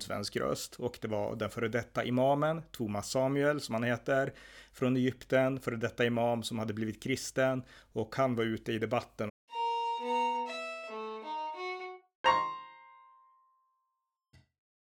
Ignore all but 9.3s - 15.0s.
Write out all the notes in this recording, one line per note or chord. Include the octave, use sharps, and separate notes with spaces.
A#4 A#5
B3 A#5
E5
A3
D#4
F#4
C5 A#5 C#6